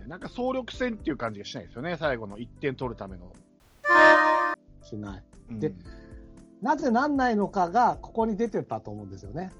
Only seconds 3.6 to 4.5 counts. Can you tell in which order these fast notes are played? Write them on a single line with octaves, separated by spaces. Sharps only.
D5 F4 D#4 D#5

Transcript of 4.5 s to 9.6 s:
う。しない。うんでなぜなんないのかが、ここに出てたと思うんですよね。